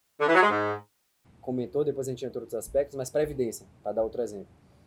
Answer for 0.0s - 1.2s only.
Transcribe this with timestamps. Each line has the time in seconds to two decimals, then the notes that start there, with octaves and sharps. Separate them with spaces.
0.19 D3
0.27 E3
0.34 F#3
0.42 G#3
0.49 G#2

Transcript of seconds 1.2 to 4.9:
comentou, depois a gente entra em outros aspectos, mas previdência, para dar outro exemplo.